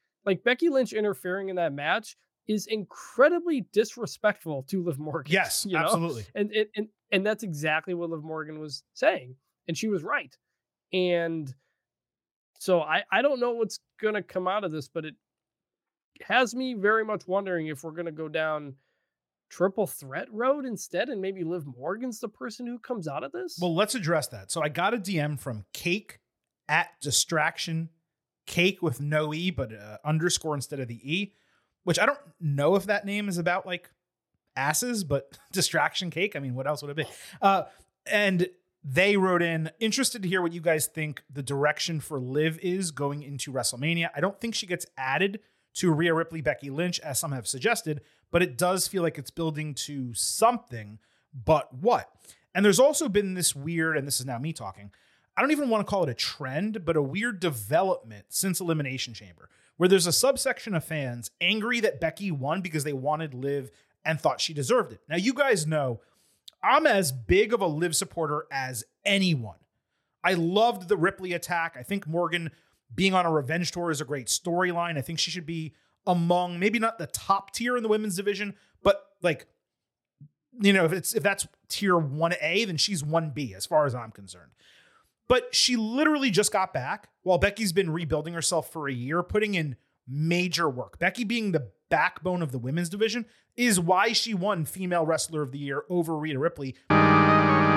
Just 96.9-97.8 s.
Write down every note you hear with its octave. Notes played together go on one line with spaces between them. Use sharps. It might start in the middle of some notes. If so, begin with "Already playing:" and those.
Already playing: G2 D#3 G#3 D5
D#5
D5
C#5
D5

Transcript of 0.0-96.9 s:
Like Becky Lynch interfering in that match, is incredibly disrespectful to Liv Morgan. Yes, you know? absolutely. And, and and and that's exactly what Liv Morgan was saying, and she was right. And so I I don't know what's gonna come out of this, but it has me very much wondering if we're gonna go down triple threat road instead, and maybe Liv Morgan's the person who comes out of this. Well, let's address that. So I got a DM from Cake at Distraction, Cake with no E, but uh, underscore instead of the E, which I don't know if that name is about like asses, but Distraction Cake. I mean, what else would it be? Uh, and they wrote in, interested to hear what you guys think the direction for Liv is going into WrestleMania. I don't think she gets added to Rhea Ripley, Becky Lynch, as some have suggested, but it does feel like it's building to something. But what? And there's also been this weird, and this is now me talking. I don't even want to call it a trend, but a weird development since Elimination Chamber, where there's a subsection of fans angry that Becky won because they wanted Liv and thought she deserved it. Now, you guys know I'm as big of a Liv supporter as anyone. I loved the Ripley attack. I think Morgan being on a revenge tour is a great storyline. I think she should be among maybe not the top tier in the women's division, but like you know, if it's if that's tier 1A, then she's 1B as far as I'm concerned. But she literally just got back while Becky's been rebuilding herself for a year, putting in major work. Becky being the backbone of the women's division is why she won Female Wrestler of the Year over Rhea Ripley